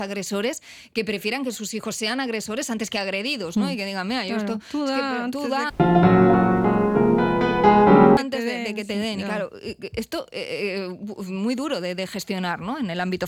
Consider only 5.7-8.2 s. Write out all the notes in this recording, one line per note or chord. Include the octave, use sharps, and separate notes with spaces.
F3 F4
F4
A#2 F#3 A#3 C#4 F#4
F4
F#3 F#4
G#3 G#4
C3 F3 G#3 A#3 A#4
B3 B4
B3 B4
G#3 G#4
D3 F#3 G3 A#3 C#4 G4